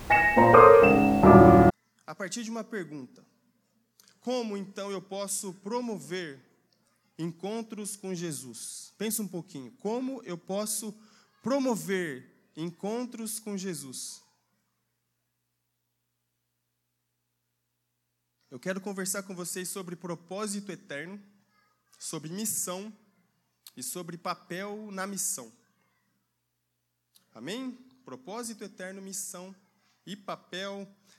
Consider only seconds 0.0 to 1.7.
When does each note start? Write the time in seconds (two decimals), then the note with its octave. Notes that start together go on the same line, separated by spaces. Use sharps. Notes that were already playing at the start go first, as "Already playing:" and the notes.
0.10 G#5 A#6 C#7 E7
0.36 A#2 C5 A#5
0.53 A4 A#4 C5 C#5 D6 D#6
0.82 G#1 C#3 E7
1.23 D#1 F#2 D4 E4 D6